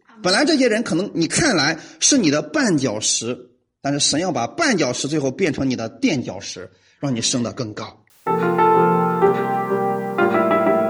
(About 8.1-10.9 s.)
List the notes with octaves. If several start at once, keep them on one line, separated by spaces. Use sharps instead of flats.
C3 F3 A#3 A4
F4
A4
C3 F3 A#3
C3 G3 A#3 G4
C3 G3 A#3
A2 G3 A#3 F4
E4
E4
A2 G3 A#3 E4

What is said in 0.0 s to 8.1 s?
本来这些人可能你看来是你的绊脚石，但是神要把绊脚石最后变成你的垫脚石，让你升得更高。